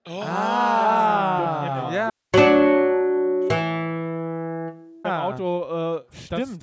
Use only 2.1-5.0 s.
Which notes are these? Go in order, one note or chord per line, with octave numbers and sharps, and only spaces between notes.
F#3 D4
E3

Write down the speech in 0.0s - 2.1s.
Oh, Ah, ja.